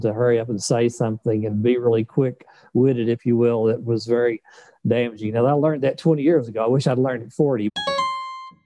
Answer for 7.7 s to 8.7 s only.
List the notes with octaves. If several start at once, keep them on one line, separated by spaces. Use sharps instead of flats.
G#5
C#5
C6